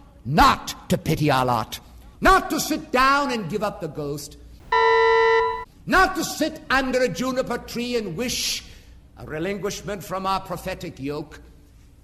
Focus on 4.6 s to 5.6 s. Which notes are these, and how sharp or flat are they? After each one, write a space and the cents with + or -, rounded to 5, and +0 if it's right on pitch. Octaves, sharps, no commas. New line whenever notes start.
A#4 -45 B5 +0